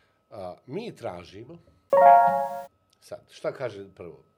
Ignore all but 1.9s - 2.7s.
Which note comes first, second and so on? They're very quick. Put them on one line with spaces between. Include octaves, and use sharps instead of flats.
C#5 A#5 F5 G#5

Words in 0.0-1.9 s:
A, mi tražimo,